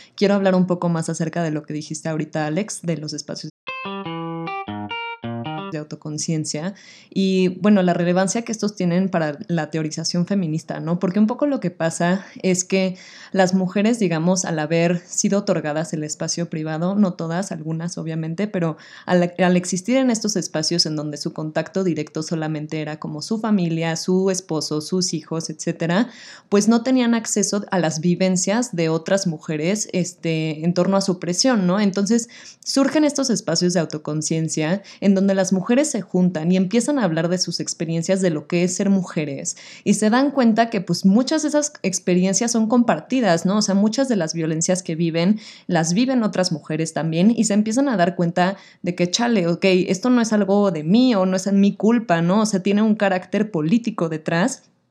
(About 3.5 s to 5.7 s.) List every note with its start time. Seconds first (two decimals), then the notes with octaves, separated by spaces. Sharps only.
3.68 C5
3.85 G3
4.06 E3
4.47 G4
4.68 G#2
4.91 A#4
5.24 A#2
5.46 D#3
5.58 G3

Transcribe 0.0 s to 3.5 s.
quiero hablar un poco más acerca de lo que dijiste ahorita, Alex, de los espacios